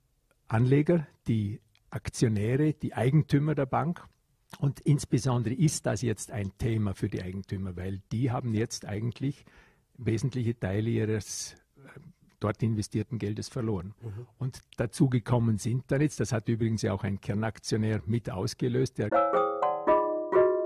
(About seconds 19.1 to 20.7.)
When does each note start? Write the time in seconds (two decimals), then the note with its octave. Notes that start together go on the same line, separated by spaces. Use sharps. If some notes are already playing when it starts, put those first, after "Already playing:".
19.11 E4 C5 C#5 F5 G#5 E6
19.33 G#4 C5 G5 D#6
19.62 D5 F#5 A5 C6
19.87 D#4 F4 G#4 D#5 B5 D6
20.32 F4 F#4 G#4 B4 D#5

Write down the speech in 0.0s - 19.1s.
Anleger, die Aktionäre, die Eigentümer der Bank. Und insbesondere ist das jetzt ein Thema für die Eigentümer, weil die haben jetzt eigentlich wesentliche Teile ihres äh, dort investierten Geldes verloren. Mhm. Und dazu gekommen sind dann jetzt, das hat übrigens ja auch ein Kernaktionär mit ausgelöst, der